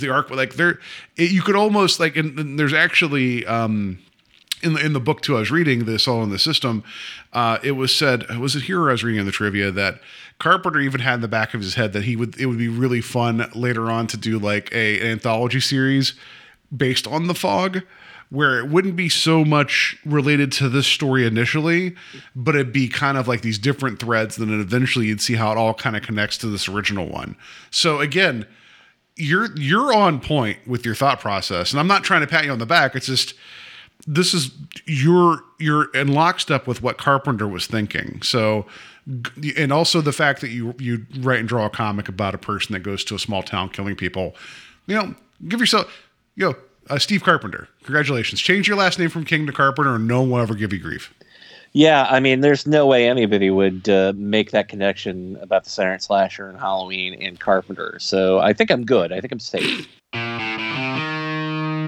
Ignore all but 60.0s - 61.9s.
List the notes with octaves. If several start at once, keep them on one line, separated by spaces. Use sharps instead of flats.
A#2
A2
A2
D3
C3
D#3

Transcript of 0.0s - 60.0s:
the arc with like there you could almost like and, and there's actually um in the in the book too, I was reading this all in the system. Uh, it was said, was it here I was reading in the trivia that Carpenter even had in the back of his head that he would it would be really fun later on to do like a an anthology series based on the fog where it wouldn't be so much related to this story initially, but it'd be kind of like these different threads. And then eventually you'd see how it all kind of connects to this original one. So again, you're you're on point with your thought process. And I'm not trying to pat you on the back. It's just this is you're you're in lockstep with what Carpenter was thinking. So and also the fact that you you write and draw a comic about a person that goes to a small town killing people. You know, give yourself yo uh, Steve Carpenter. Congratulations. Change your last name from King to Carpenter, and no one will ever give you grief. Yeah, I mean, there's no way anybody would uh, make that connection about the Silent Slasher and Halloween and Carpenter. So I think I'm good. I think I'm safe.